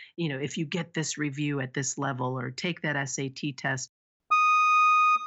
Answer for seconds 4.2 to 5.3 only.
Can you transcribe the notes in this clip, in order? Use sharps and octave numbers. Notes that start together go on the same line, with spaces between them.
D#6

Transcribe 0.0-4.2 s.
you know, if you get this review at this level, or take that SAT test,